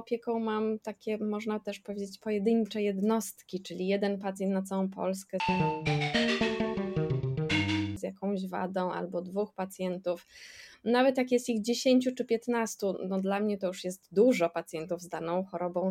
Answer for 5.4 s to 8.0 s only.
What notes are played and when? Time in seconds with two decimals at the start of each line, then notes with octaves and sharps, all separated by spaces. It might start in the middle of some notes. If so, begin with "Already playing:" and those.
Already playing: A5
5.48 F#3
5.60 D#3
5.86 D3 G5
6.01 F#5
6.14 A#3 D#5
6.28 G4
6.41 A3 F#4
6.60 A3
6.77 G3
6.96 D#3
7.10 C3
7.23 C3
7.37 D#3
7.50 G2 D#4
7.68 D#4